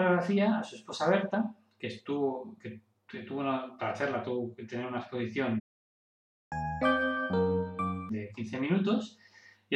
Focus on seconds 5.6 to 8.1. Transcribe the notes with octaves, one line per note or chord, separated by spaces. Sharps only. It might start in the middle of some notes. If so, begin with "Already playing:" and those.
D#2 G#5
C4 D#5 D6 G6
F#2 A#4
F#2 D6